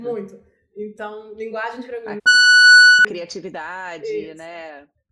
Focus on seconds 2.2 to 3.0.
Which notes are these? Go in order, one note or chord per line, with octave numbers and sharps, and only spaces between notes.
F#6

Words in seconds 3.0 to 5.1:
A criatividade, Isso. né?